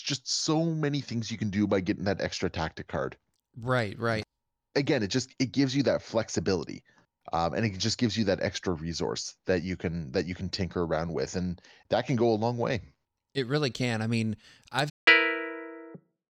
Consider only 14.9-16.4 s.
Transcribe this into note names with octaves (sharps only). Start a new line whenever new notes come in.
E4 A#4 B4